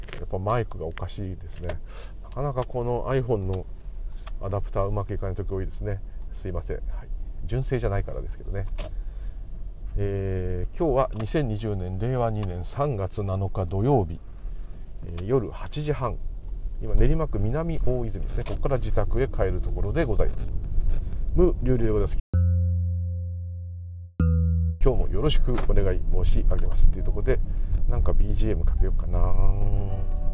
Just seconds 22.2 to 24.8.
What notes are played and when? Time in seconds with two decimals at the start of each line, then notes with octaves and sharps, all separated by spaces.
22.34 F2
24.20 E2